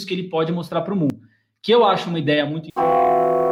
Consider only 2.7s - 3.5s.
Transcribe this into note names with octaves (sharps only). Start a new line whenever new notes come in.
E3 F3 C4 F#4